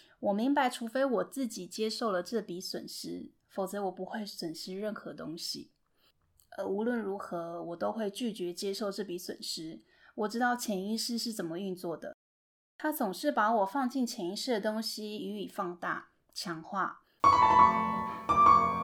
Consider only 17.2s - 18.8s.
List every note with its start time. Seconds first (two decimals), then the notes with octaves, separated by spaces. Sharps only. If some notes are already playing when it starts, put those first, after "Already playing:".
17.24 C#6
17.32 B5
17.42 A5
17.50 B5
17.59 C#6
18.29 D6
18.46 C#6